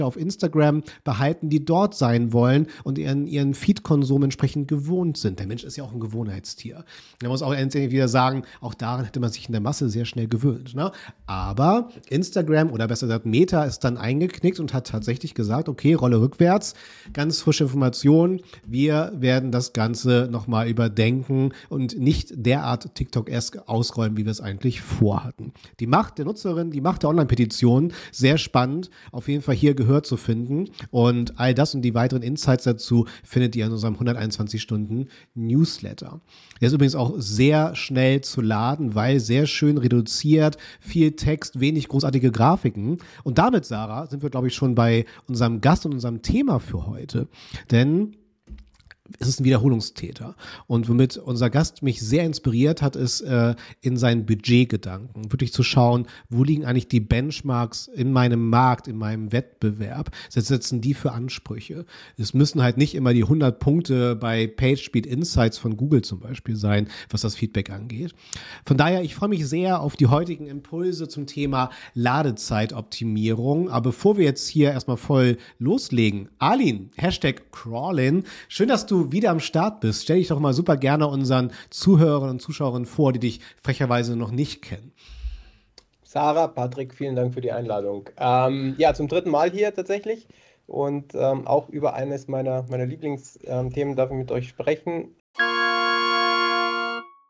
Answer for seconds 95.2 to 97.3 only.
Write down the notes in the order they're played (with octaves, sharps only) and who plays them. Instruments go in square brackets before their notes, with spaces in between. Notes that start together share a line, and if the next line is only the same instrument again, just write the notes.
[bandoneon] A#3 F6 [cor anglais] F4 [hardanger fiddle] C#6 [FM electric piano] G#6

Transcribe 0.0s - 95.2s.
auf Instagram behalten, die dort sein wollen und ihren, ihren Feed-Konsum entsprechend gewohnt sind. Der Mensch ist ja auch ein Gewohnheitstier. Man muss auch endlich wieder sagen, auch daran hätte man sich in der Masse sehr schnell gewöhnt. Ne? Aber Instagram oder besser gesagt Meta ist dann eingeknickt und hat tatsächlich gesagt, okay, Rolle rückwärts, ganz frische Informationen. Wir werden das Ganze nochmal überdenken und nicht derart TikTok-esque ausrollen, wie wir es eigentlich vorhaben hatten. Die Macht der Nutzerin, die Macht der Online-Petition, sehr spannend, auf jeden Fall hier gehört zu finden. Und all das und die weiteren Insights dazu findet ihr in unserem 121 Stunden Newsletter. Der ist übrigens auch sehr schnell zu laden, weil sehr schön reduziert, viel Text, wenig großartige Grafiken. Und damit, Sarah, sind wir, glaube ich, schon bei unserem Gast und unserem Thema für heute. Denn es ist ein Wiederholungstäter. Und womit unser Gast mich sehr inspiriert hat, ist äh, in seinen Budgetgedanken. Wirklich zu schauen, wo liegen eigentlich die Benchmarks in meinem Markt, in meinem Wettbewerb? Was setzen die für Ansprüche? Es müssen halt nicht immer die 100 Punkte bei PageSpeed Insights von Google zum Beispiel sein, was das Feedback angeht. Von daher, ich freue mich sehr auf die heutigen Impulse zum Thema Ladezeitoptimierung. Aber bevor wir jetzt hier erstmal voll loslegen, Alin, Hashtag Crawlin, schön, dass du wieder am Start bist, stell dich doch mal super gerne unseren Zuhörern und Zuschauerinnen vor, die dich frecherweise noch nicht kennen. Sarah, Patrick, vielen Dank für die Einladung. Ähm, ja, zum dritten Mal hier tatsächlich und ähm, auch über eines meiner, meiner Lieblingsthemen darf ich mit euch sprechen.